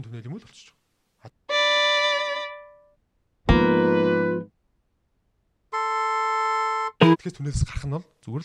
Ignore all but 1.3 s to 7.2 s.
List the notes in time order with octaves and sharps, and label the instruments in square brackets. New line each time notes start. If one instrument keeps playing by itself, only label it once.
[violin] D5 B5
[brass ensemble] G#2 B4 [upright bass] F3 B3 [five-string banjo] A#3 [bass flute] F4
[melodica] A4 C6
[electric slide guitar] E3 G#4 A#4 [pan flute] E4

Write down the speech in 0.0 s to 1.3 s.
түнэл юм уу л болчих жоох. А